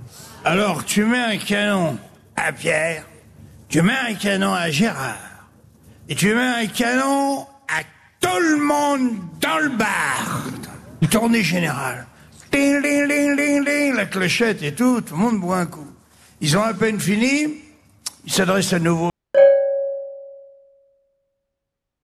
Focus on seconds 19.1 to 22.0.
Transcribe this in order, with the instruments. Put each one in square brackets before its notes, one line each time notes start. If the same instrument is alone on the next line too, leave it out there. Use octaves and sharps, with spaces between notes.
[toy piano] C#5 D5 G5